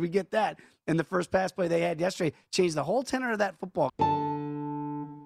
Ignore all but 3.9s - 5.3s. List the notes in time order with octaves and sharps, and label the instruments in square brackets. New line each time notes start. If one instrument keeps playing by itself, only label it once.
[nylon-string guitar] D3 A5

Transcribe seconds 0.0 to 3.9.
We get that. And the first pass play they had yesterday changed the whole tenor of that football